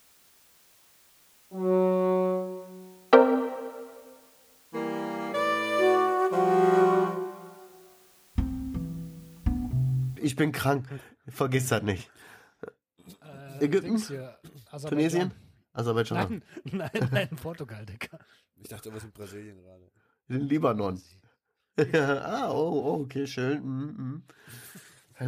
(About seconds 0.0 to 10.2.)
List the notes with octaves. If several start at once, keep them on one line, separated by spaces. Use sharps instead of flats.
F#3
C4 A#4 D5 E5 G5
E3 G3 A#3
A2 B4 D5
F#4
F3 G3 F#4
C4
E3
B3 D4
C3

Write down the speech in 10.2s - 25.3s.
ich bin krank. Vergiss das nicht. Ägypten? Dings hier, Aserbaidschan. Tunesien? Aserbaidschan? Nein, nein, nein, Portugal, Digga. Ich dachte, was in Brasilien gerade. In Libanon. ah, oh, oh, okay, schön. Mm, mm.